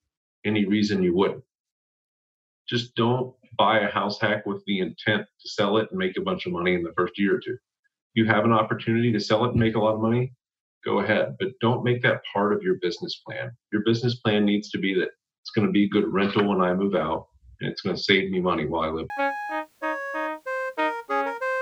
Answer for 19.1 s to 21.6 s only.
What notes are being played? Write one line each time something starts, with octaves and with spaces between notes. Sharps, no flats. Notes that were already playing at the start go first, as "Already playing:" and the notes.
Already playing: G#5
C#4
D#4
D#4 C#5
D#4
C5
D#4 A#4
C#4 G#4
A#4
C5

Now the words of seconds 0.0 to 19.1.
any reason you wouldn't. Just don't buy a house hack with the intent to sell it and make a bunch of money in the first year or two. You have an opportunity to sell it and make a lot of money, go ahead, but don't make that part of your business plan. Your business plan needs to be that it's going to be good rental when I move out and it's going to save me money while I live